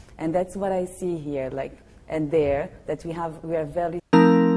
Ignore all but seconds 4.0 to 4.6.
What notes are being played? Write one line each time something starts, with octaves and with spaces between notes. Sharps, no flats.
F3 A3 C4 D#4 A#4 A#5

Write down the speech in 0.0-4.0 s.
And that's what I see here, like and there, that we have we are very